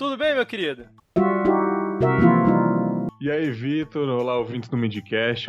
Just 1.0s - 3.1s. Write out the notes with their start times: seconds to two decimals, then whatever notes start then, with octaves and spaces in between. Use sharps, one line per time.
1.16 G3 F4 F#4 E5
1.45 D#4 E4 F#4 G4
2.00 C3 F#4 A#4 E5
2.18 E3 F3 A#3 E4 F4
2.45 G3 D#4 F4